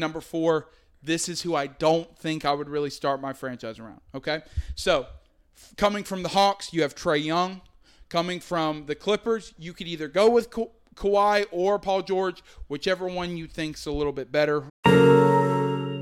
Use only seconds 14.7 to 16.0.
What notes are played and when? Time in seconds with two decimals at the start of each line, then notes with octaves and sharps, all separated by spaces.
14.86 C#3 F#3 A#3 A4 A#5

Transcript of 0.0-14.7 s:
number four, this is who I don't think I would really start my franchise around. Okay? So, f- coming from the Hawks, you have Trae Young. Coming from the Clippers, you could either go with Ka- Kawhi or Paul George, whichever one you think's a little bit better.